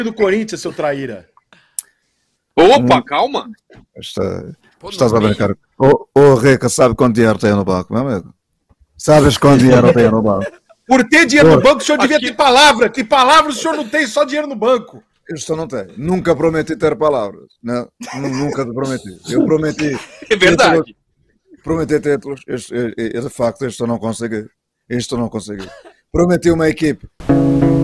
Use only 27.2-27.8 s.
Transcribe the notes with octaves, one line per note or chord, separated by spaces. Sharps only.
C#3 E3
C#3 E3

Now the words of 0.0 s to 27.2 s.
do Corinthians, seu traíra? Opa, calma. Está- Pô, Estás no a meio. brincar? Ô, ô, Rica, sabe quanto dinheiro tem no banco, meu amigo? Sabes quanto dinheiro tem no banco? Por ter dinheiro no Pô. banco, o senhor devia ter palavra. Que palavra o senhor não tem, só dinheiro no banco. Isto não tem. Nunca prometi ter palavras. Né? Nu- Nunca te prometi. Eu prometi. É verdade. Prometi títulos. Isto, e, e, de facto, isto eu não consegui. Isto eu não consegui. Prometi uma equipe